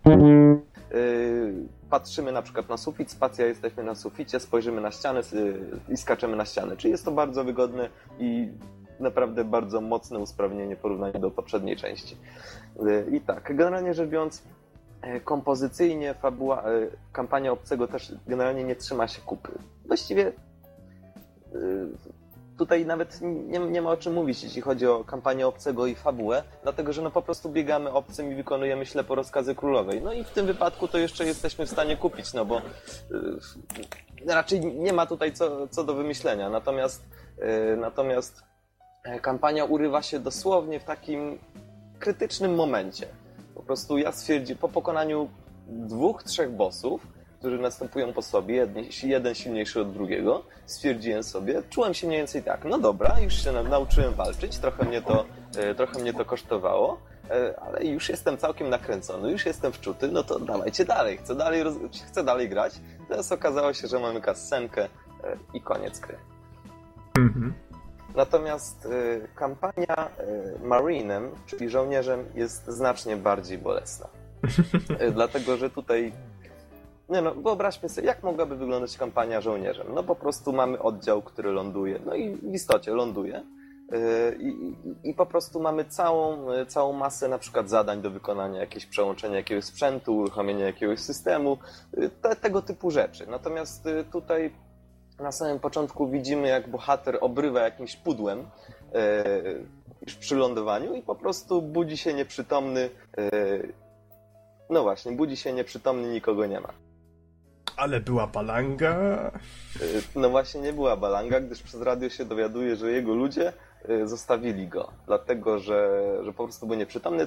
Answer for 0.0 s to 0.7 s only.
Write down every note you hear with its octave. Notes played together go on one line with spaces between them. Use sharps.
D#3
F#2
D3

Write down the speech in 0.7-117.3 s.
yy, patrzymy na przykład na sufit, spacja jesteśmy na suficie, spojrzymy na ścianę yy, i skaczemy na ścianę. Czyli jest to bardzo wygodne i naprawdę bardzo mocne usprawnienie w porównaniu do poprzedniej części. Yy, I tak, generalnie rzecz biorąc, yy, kompozycyjnie fabuła, yy, kampania obcego też generalnie nie trzyma się kupy. Właściwie yy, tutaj nawet nie, nie, ma o czym mówić, jeśli chodzi o kampanię obcego i fabułę, dlatego że no po prostu biegamy obcym i wykonujemy ślepo rozkazy królowej. No i w tym wypadku to jeszcze jesteśmy w stanie kupić, no bo yy, raczej nie ma tutaj co, co do wymyślenia. Natomiast, yy, natomiast e, kampania urywa się dosłownie w takim krytycznym momencie. Po prostu ja stwierdziłem, po pokonaniu dwóch, trzech bossów, którzy następują po sobie, jeden silniejszy od drugiego, stwierdziłem sobie, czułem się mniej więcej tak, no dobra, już się nauczyłem walczyć, trochę mnie to, e, trochę mnie to kosztowało, e, ale już jestem całkiem nakręcony, już jestem wczuty, no to dawajcie dalej, chcę dalej, chcę dalej grać. Teraz okazało się, że mamy kascenkę e, i koniec gry. Mhm. Natomiast kampania Marinem, czyli żołnierzem, jest znacznie bardziej bolesna. Dlatego, że tutaj nie no, wyobraźmy sobie, jak mogłaby wyglądać kampania żołnierzem. No po prostu mamy oddział, który ląduje, no i w istocie ląduje. Y, I, i, I po prostu mamy całą, y, całą masę na przykład zadań do wykonania, jakieś przełączenia jakiegoś sprzętu, uruchomienia jakiegoś systemu, y, te, tego typu rzeczy. Natomiast tutaj na samym początku widzimy, jak bohater obrywa jakimś pudłem już przy lądowaniu i po prostu budzi się nieprzytomny. No właśnie, budzi się nieprzytomny, nikogo nie ma. Ale była balanga. Y, No właśnie nie była balanga, gdyż przez radio się dowiaduje, że jego ludzie y, zostawili go. Dlatego, że, że po prostu był nieprzytomny,